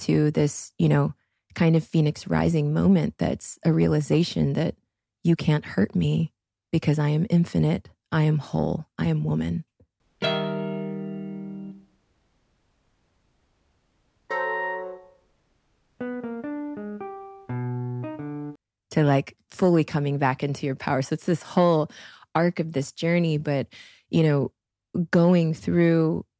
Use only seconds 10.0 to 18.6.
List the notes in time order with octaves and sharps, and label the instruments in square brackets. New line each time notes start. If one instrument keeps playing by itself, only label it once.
[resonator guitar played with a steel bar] D#3 A#4 [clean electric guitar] G3 E5
[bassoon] F#3 [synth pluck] A4 C5 [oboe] A#5
[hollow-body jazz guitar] B3
A#3
D4
G#3
G4
B2
D#4
D3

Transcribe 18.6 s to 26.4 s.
To like fully coming back into your power. So it's this whole arc of this journey, but, you know, going through